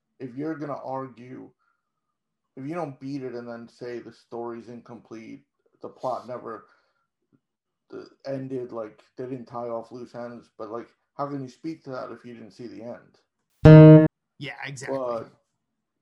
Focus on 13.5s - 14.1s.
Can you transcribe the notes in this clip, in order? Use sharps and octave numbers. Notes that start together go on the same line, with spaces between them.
D#3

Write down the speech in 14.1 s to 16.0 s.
Yeah, exactly. But,